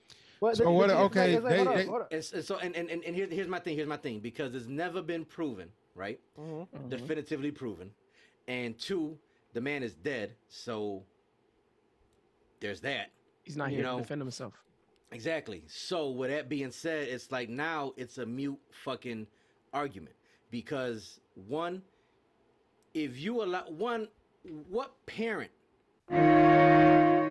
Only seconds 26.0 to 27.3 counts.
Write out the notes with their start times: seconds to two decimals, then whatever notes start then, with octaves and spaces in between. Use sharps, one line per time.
26.11 D#3 F4 C#5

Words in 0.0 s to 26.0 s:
But So the- what- the- okay, it's like- they- hold on, they- hold on. And, so and, and, and, and here, here's my thing, here's my thing, because it's never been proven, right? Mhm. Definitively proven. And two, the man is dead, so there's that. He's not You here know? to defend himself. Exactly. So with that being said, it's like now it's a mute fucking argument because one, if you allow one, what parent,